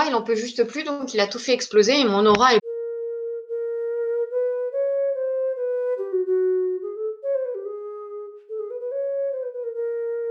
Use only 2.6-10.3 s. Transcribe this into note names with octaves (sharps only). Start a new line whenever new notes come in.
A#4
A#4
B4
C#5
C5
B4
G4
F#4
F#4
G#4
A4
C#5
C5
B4
G4
G#4
A4
G#4
B4
B4
C#5
C5
B4
B4
A#4
A#4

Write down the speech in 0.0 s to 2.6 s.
Il n'en peut juste plus, donc il a tout fait exploser et mon aura est